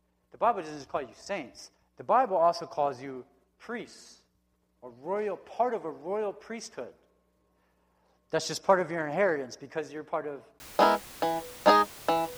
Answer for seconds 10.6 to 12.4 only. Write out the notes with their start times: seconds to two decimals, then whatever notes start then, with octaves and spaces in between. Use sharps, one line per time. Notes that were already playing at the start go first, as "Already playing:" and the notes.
10.79 G#3 B3 E4 A#4
11.22 E3
11.66 G#3 D#4 G#4 D#5
12.08 E3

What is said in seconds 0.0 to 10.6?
the Bible doesn't just call you saints, the Bible also calls you priests, a royal, part of a royal priesthood. That's just part of your inheritance because you're part of